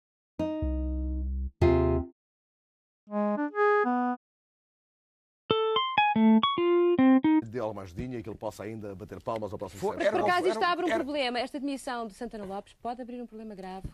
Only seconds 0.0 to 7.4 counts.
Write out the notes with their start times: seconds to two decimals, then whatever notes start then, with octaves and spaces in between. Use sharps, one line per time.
0.39 D#4
0.62 C2
1.61 D#2 C3 F4 G#4
3.10 G#3
3.37 D4
3.51 G#4
3.85 B3
5.51 A4
5.76 C6
5.98 G#5
6.16 A3
6.43 C#6
6.58 F4
6.99 C4
7.24 D#4